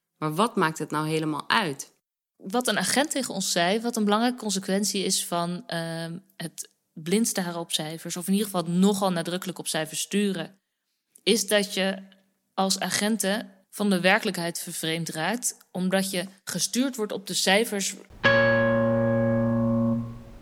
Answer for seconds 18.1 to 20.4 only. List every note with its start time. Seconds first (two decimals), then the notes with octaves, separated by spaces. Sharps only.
18.25 A#2 C#5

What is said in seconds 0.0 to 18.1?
Maar wat maakt het nou helemaal uit? Wat een agent tegen ons zei, wat een belangrijke consequentie is van uh, het blind staren op cijfers, of in ieder geval nogal nadrukkelijk op cijfers sturen, is dat je als agenten van de werkelijkheid vervreemd raakt, omdat je gestuurd wordt op de cijfers